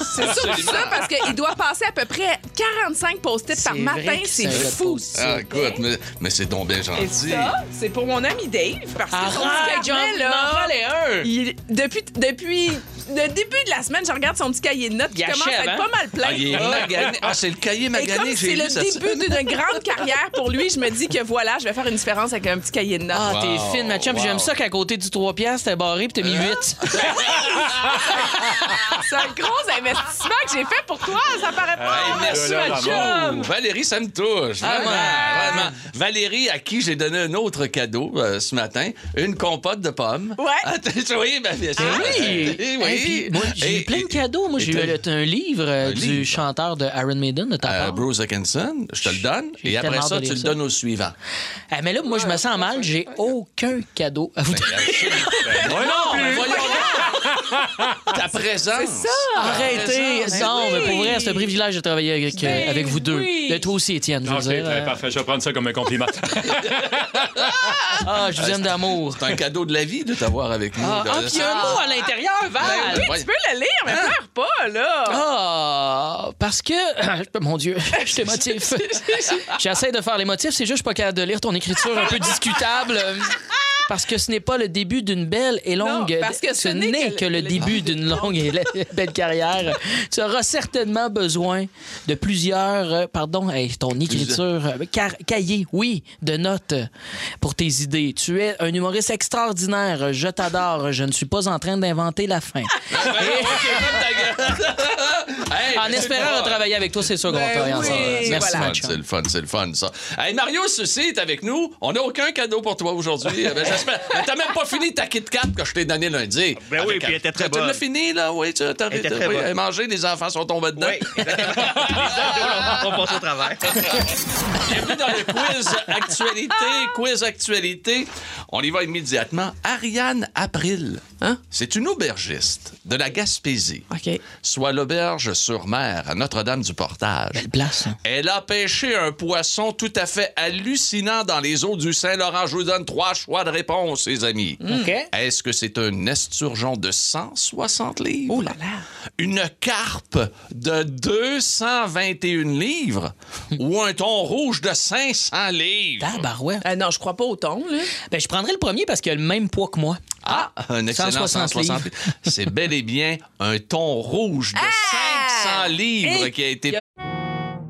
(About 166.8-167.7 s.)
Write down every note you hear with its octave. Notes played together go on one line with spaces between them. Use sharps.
E2 A#2 D#3 F3 F#4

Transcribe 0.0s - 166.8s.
C'est surtout ça parce qu'il doit passer à peu près 45 post-it par matin. C'est fou. Ah, écoute, mais, mais c'est donc bien Et gentil. ça, c'est pour mon ami Dave parce que son petit il m'en là, fallait un. il- depuis, depuis le début de la semaine, je regarde son petit cahier de notes qui commence à être hein? pas mal plein. Ah, il est magané. Ah, c'est le cahier magané j'ai c'est le début d'une grande carrière pour lui, je me dis que voilà, je vais faire une différence avec un petit cahier de notes. Ah, Wow, t'es fine, ma chum. wow. J'aime ça qu'à côté du 3 piastres, t'es barré puis t'as mis 8. C'est un gros investissement que j'ai fait pour toi, ça paraît pas. Hey, merci, ma chum. Valérie, ça me touche. Vraiment, Ah, vraiment. Valérie, à qui j'ai donné un autre cadeau euh, ce matin, une compote de pommes. Ouais. Ah, t'as- oui, ben, bien sûr. oui. Hey, puis moi, j'ai eu Et- plein de cadeaux. Moi, j'ai eu un livre euh, Un du livre. chanteur de Iron Maiden de ta Euh. Bruce Dickinson, je te le donne. Et après ça, tu le donnes au suivant. Ah, mais là, moi, je me sens mal. J'ai aucun cadeau à vous donner. Moi non mais plus. voyons donc. Ta présence. C'est ça. Arrêtez! Ben non, oui. mais pour vrai, c'est un privilège de travailler avec, euh, Ben avec vous deux. oui. De toi aussi, Étienne, je veux dire. très euh, parfait. Je vais prendre ça comme un compliment. Ah, je vous aime d'amour. C'est un cadeau de la vie de t'avoir avec nous. Ah, ah, puis il y a un mot à l'intérieur, Val! Oui, Ouais. tu peux le lire, mais pleure pas, là. Ah, parce que. Mon Dieu, je t'émotif. J'essaie de faire les motifs, c'est juste que je suis pas capable de lire ton écriture un peu discutable. Parce que ce n'est pas le début d'une belle et longue. Non, parce que ce n'est que, que le le- début d'une longue et belle carrière. Tu auras certainement besoin de plusieurs. euh, Pardon, hey, ton écriture. euh, car- cahier, oui, de notes pour tes idées. Tu es un humoriste extraordinaire. Je t'adore. Je ne suis pas en train d'inventer la fin. Hey, En espérant retravailler avec toi, c'est sûr qu'on va Ben travailler oui, ensemble. Merci, voilà. C'est le fun, c'est le fun, ça. Hey, Mario Ceci est avec nous. On n'a aucun cadeau pour toi aujourd'hui. Eh ben, t'as même pas fini ta Kit Kat que je t'ai donnée lundi. Ben oui, puis elle était très Tu l'as fini, là? Oui, tu as oui, mangé, les enfants sont tombés dedans. Oui, exactement. Les au travers. Bienvenue dans le quiz actualité. Quiz actualité. On y va immédiatement. Ariane April. Hein? C'est une aubergiste de la Gaspésie, OK. soit l'auberge sur mer à Notre-Dame-du-Portage. Belle place. hein. Elle a pêché un poisson tout à fait hallucinant dans les eaux du Saint-Laurent. Je vous donne trois choix de réponse, les amis. OK. Est-ce que c'est un esturgeon de 160 livres? Oh là là. Une carpe de 221 livres? ou un thon rouge de 500 livres? Tabarouette. Euh, non, je crois pas au thon, là. Ben, je prendrais le premier parce qu'il a le même poids que moi. Ah, un excellent 160 160 livres. C'est bel et bien un thon rouge de 500 livres Et qui a été a